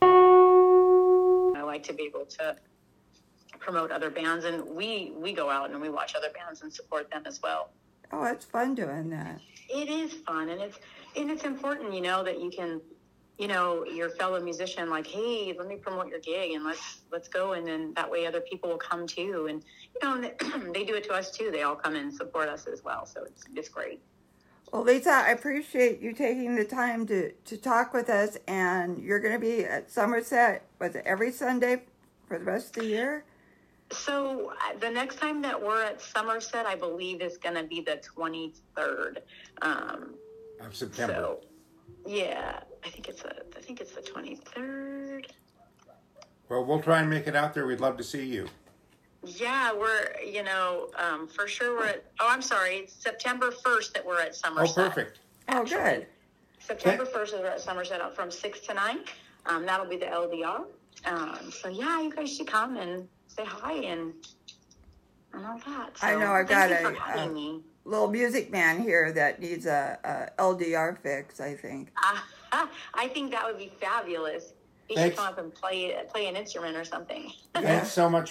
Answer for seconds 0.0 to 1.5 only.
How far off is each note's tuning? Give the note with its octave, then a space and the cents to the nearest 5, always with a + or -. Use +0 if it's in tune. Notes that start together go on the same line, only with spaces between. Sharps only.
F#4 -15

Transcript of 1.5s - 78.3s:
I like to be able to promote other bands, and we we go out and we watch other bands and support them as well. Oh, it's fun doing that. It is fun, and it's and it's important, you know, that you can, you know, your fellow musician, like, hey, let me promote your gig, and let's let's go, and then that way other people will come too, and you know, they do it to us too. They all come and support us as well, so it's it's great. Well, Lisa, I appreciate you taking the time to, to talk with us, and you're going to be at Somerset, was it every Sunday for the rest of the year? So uh, the next time that we're at Somerset, I believe is going to be the 23rd um, of September. So, yeah, I think it's a, I think it's the 23rd. Well, we'll try and make it out there. We'd love to see you. Yeah, we're you know um, for sure we're at. Oh, I'm sorry, it's September 1st that we're at Somerset. Oh, perfect. Oh, good. September 1st is we're at Somerset from six to nine. Um, that'll be the LDR. Um, so yeah, you guys should come and say hi and and all that. So I know I've got a, a little music man here that needs a, a LDR fix. I think. Uh, I think that would be fabulous. You Thanks. should come up and play play an instrument or something. Thanks so much